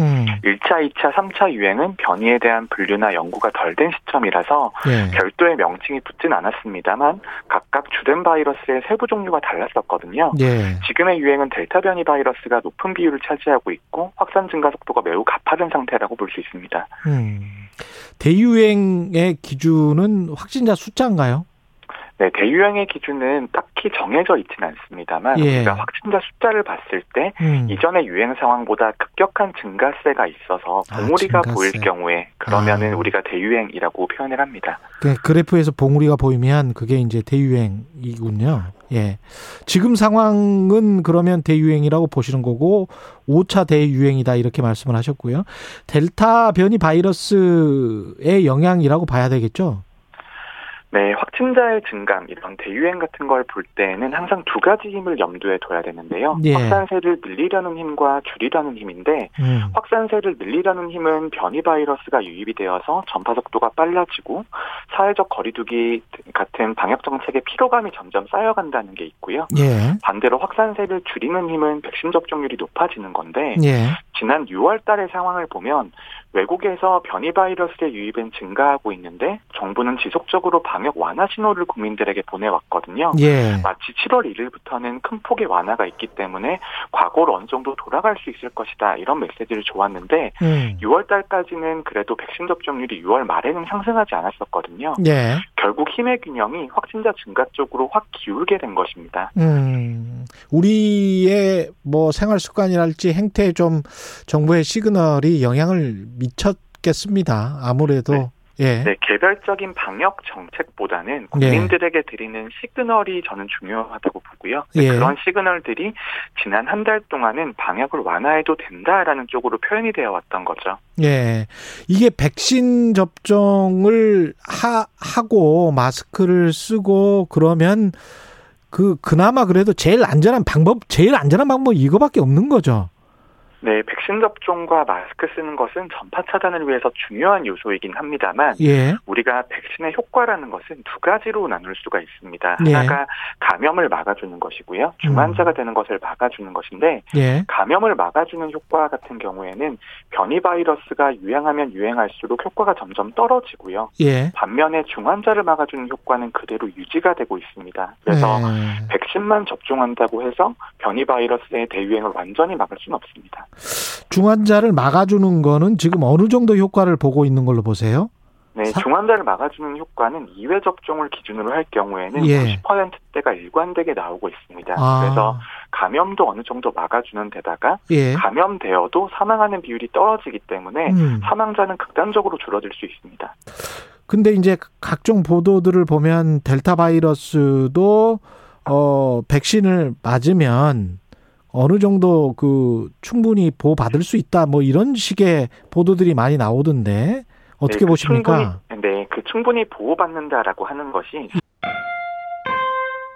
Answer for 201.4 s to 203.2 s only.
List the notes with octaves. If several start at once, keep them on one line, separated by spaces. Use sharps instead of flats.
F5
C5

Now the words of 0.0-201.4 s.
음, 1차, 2차, 3차 유행은 변이에 대한 분류나 연구가 덜 된 시점이라서 예. 별도의 명칭이 붙진 않았습니다만 각각 주된 바이러스의 세부 종류가 달랐었거든요. 예. 지금의 유행은 델타 변이 바이러스가 높은 비율을 차지하고 있고 확산 증가 속도가 매우 가파른 상태라고 볼 수 있습니다. 음. 대유행의 기준은 확진자 숫자인가요? 네, 대유행의 기준은 딱히 정해져 있지는 않습니다만 예. 우리가 확진자 숫자를 봤을 때 음. 이전의 유행 상황보다 급격한 증가세가 있어서 아, 봉우리가 증가세. 보일 경우에 그러면은 아. 우리가 대유행이라고 표현을 합니다. 그 그래프에서 봉우리가 보이면 그게 이제 대유행이군요. 예. 지금 상황은 그러면 대유행이라고 보시는 거고 5차 대유행이다 이렇게 말씀을 하셨고요. 델타 변이 바이러스의 영향이라고 봐야 되겠죠? 네, 확진자의 증감 이런 대유행 같은 걸 볼 때는 항상 두 가지 힘을 염두에 둬야 되는데요. 예. 확산세를 늘리려는 힘과 줄이려는 힘인데 음. 확산세를 늘리려는 힘은 변이 바이러스가 유입이 되어서 전파 속도가 빨라지고 사회적 거리두기 같은 방역 정책의 피로감이 점점 쌓여간다는 게 있고요. 예. 반대로 확산세를 줄이는 힘은 백신 접종률이 높아지는 건데 예. 지난 6월 달의 상황을 보면 외국에서 변이 바이러스의 유입은 증가하고 있는데 정부는 지속적으로 방역 완화 신호를 국민들에게 보내왔거든요. 예. 마치 7월 1일부터는 큰 폭의 완화가 있기 때문에 과거로 어느 정도 돌아갈 수 있을 것이다 이런 메시지를 줘왔는데 음. 6월 달까지는 그래도 백신 접종률이 6월 말에는 상승하지 않았었거든요. 예. 결국 힘의 균형이 확진자 증가 쪽으로 확 기울게 된 것입니다. 음, 우리의 뭐 생활 습관이랄지 행태에 좀 정부의 시그널이 영향을 미쳤겠습니다. 아무래도 네. 예. 네, 개별적인 방역 정책보다는 국민들에게 드리는 시그널이 저는 중요하다고 보고요. 네, 예. 그런 시그널들이 지난 한 달 동안은 방역을 완화해도 된다라는 쪽으로 표현이 되어 왔던 거죠. 예. 이게 백신 접종을 하, 하고 마스크를 쓰고 그러면 그 그나마 그래도 제일 안전한 방법, 제일 안전한 방법 이거밖에 없는 거죠. 네, 백신 접종과 마스크 쓰는 것은 전파 차단을 위해서 중요한 요소이긴 합니다만 예. 우리가 백신의 효과라는 것은 두 가지로 나눌 수가 있습니다. 예. 하나가 감염을 막아주는 것이고요. 중환자가 되는 것을 막아주는 것인데 예. 감염을 막아주는 효과 같은 경우에는 변이 바이러스가 유행하면 유행할수록 효과가 점점 떨어지고요. 예. 반면에 중환자를 막아주는 효과는 그대로 유지가 되고 있습니다. 그래서 예. 백신만 접종한다고 해서 변이 바이러스의 대유행을 완전히 막을 수는 없습니다. 중환자를 막아주는 거는 지금 어느 정도 효과를 보고 있는 걸로 보세요? 네, 사- 중환자를 막아주는 효과는 2회 접종을 기준으로 할 경우에는 예. 90%대가 일관되게 나오고 있습니다. 아. 그래서 감염도 어느 정도 막아주는 데다가 예. 감염되어도 사망하는 비율이 떨어지기 때문에 음. 사망자는 극단적으로 줄어들 수 있습니다. 근데 이제 각종 보도들을 보면 델타 바이러스도 어 백신을 맞으면 어느 정도 그 충분히 보호받을 수 있다 뭐 이런 식의 보도들이 많이 나오던데 어떻게 네, 그 보십니까? 네, 그 충분히 보호받는다라고 하는 것이 예.